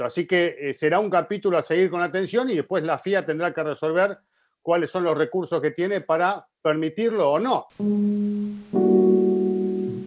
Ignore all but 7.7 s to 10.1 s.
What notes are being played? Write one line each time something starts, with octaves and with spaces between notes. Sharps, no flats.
G#3
G3 A3 A#3 D4 E4 F#4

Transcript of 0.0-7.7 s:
Así que eh, será un capítulo a seguir con atención y después la FIA tendrá que resolver cuáles son los recursos que tiene para permitirlo o no.